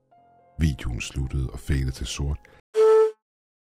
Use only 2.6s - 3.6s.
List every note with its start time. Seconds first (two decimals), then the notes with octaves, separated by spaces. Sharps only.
2.76 A4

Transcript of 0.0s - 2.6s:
Videoen sluttede og fadede til sort,